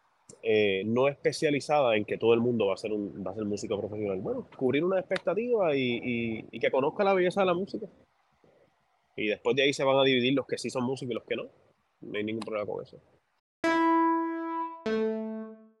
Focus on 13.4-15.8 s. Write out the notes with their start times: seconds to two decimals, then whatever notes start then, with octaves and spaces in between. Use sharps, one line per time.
13.64 E4
14.86 A3